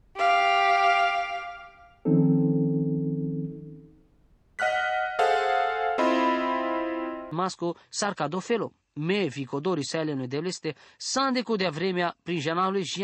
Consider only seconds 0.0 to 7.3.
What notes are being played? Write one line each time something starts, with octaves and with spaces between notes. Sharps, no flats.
G4 F5
D#3 F3 C4 C#4 D#4 A4
D#5 F#5 F6 F#6 B6
G#4 A4 C5 F5 F#5
C4 E4 F4 D#5 E5 B5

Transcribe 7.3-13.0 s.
masco, sarca do felo me vicodori sale ne devleste, san decodea vremea prin janalului și